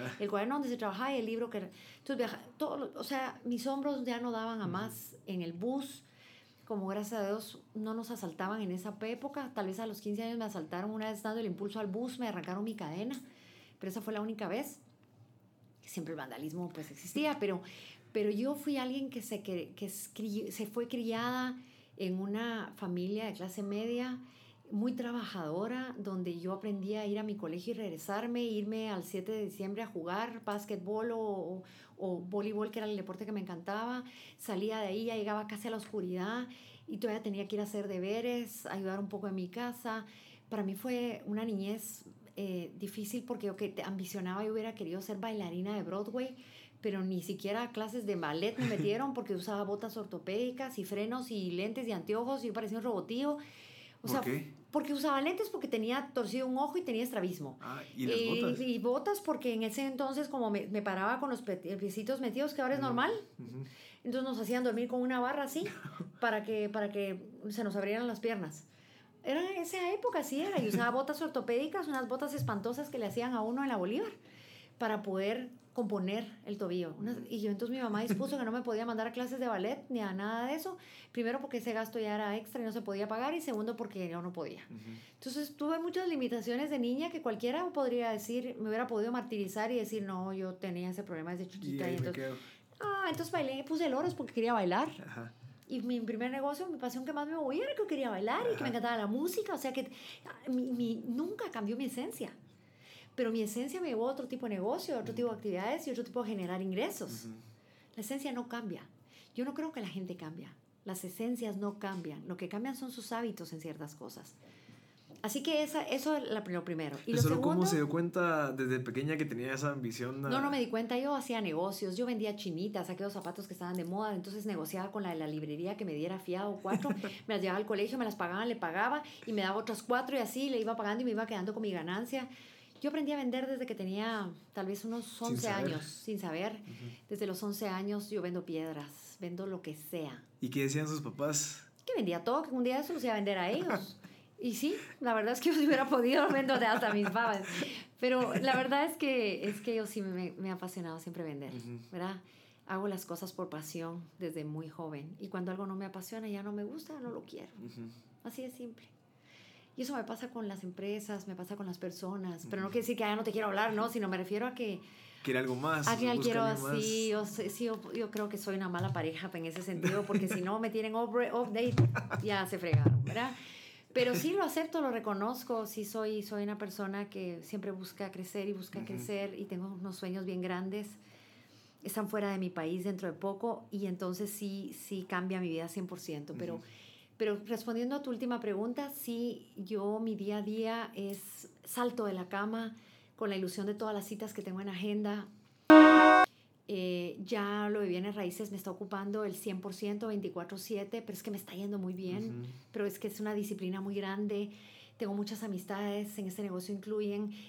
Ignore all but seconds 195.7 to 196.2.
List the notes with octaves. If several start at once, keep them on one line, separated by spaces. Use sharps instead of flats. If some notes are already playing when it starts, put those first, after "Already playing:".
Already playing: D#4 F#4 C5 F#5